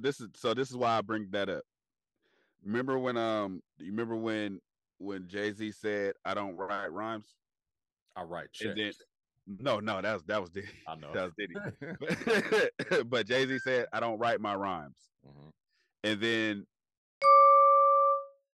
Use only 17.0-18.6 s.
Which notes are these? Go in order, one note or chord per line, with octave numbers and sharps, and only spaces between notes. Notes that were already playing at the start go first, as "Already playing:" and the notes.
C#5 D6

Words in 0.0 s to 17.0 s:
this is so this is why I bring that up. Remember when um you remember when when Jay Z said I don't write rhymes? I write And checks. then no, no, that was that was Diddy. I know. That was Diddy. but Jay Z said I don't write my rhymes. Mhm. And then